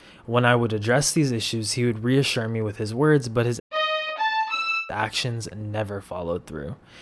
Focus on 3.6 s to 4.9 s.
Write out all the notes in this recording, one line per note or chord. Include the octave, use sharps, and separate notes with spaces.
D#5
A5
E6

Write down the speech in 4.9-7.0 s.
actions never followed through.